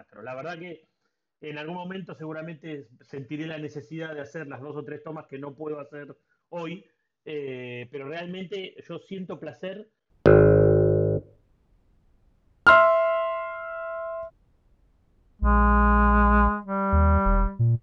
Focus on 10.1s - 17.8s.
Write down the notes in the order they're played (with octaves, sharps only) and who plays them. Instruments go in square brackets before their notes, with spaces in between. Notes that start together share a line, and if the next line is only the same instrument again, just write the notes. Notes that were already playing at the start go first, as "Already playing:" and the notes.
[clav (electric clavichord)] G#1
[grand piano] E5 C6 E6 F6
[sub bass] A#1 [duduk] G#3
[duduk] G3
[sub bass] D#2
E1
A#2